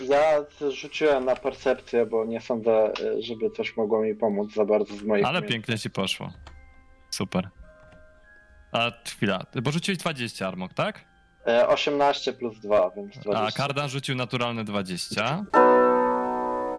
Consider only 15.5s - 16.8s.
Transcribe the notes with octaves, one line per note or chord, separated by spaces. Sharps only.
F#3 B3 D#4 A4